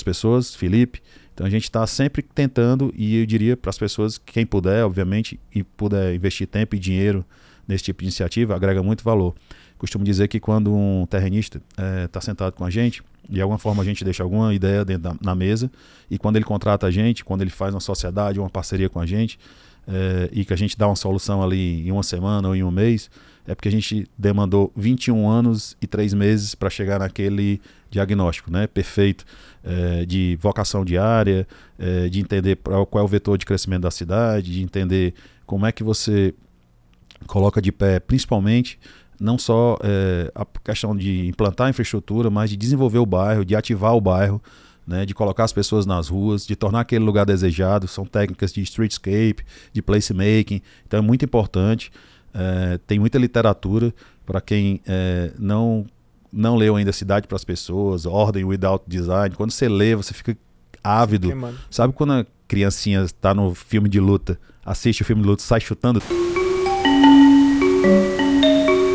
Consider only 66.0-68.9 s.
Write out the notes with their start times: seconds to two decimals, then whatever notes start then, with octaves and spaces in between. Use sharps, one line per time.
66.10 F4
66.36 F#4
66.66 G5
66.85 C#4
67.03 C#4
67.62 F#4
67.84 G3
68.19 C#4
68.43 D#5
68.68 F#4